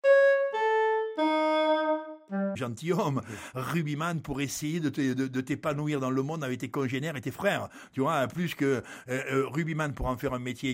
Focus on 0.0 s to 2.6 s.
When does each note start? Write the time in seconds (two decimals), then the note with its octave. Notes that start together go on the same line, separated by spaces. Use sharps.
0.04 C#5
0.54 A4
1.18 D#4
2.31 G3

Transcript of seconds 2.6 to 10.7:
gentilhomme, rugbyman pour essayer de te- de- de t'épanouir dans le monde avec tes congénères et tes frères, tu vois, plus que euh, euh, rugbyman pour en faire un métier et